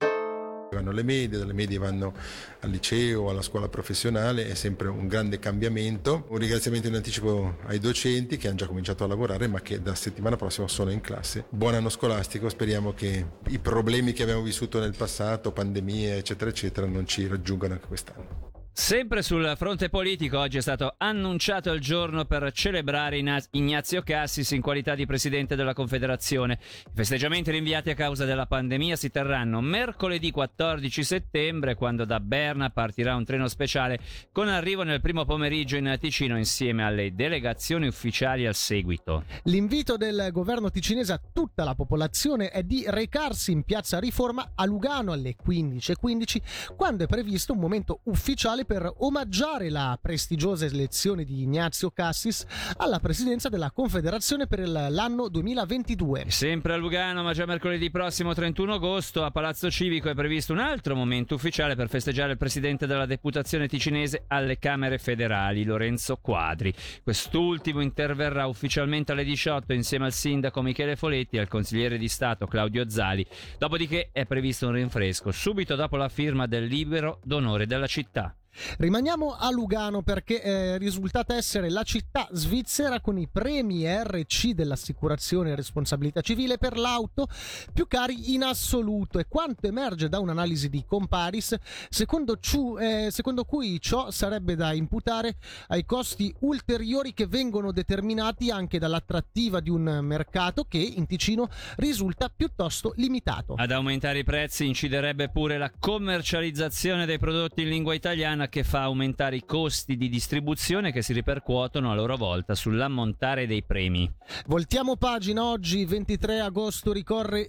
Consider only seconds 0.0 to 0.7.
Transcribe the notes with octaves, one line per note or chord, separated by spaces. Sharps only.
A3 D#4 A4 C5